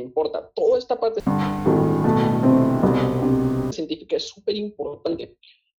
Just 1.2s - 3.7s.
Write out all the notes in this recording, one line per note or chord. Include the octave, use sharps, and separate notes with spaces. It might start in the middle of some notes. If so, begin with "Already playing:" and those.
G2 D3
G#1 A2
B2 A3
C3 C4
C2 B2
C3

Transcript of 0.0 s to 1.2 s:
importa? Toda esta parte